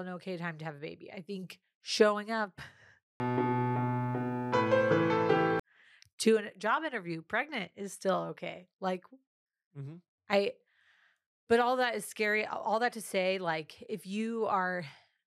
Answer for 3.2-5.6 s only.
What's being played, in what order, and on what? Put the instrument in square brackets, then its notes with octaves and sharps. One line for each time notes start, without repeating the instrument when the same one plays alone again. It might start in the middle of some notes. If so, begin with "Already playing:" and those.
Already playing: [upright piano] B2
B2
B2
B2
A2 B4
C5
E3 B4
A4
E3 G4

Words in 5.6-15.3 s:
to a job interview pregnant is still okay. Like, Mhm. I, but all that is scary. All that to say, like, if you are,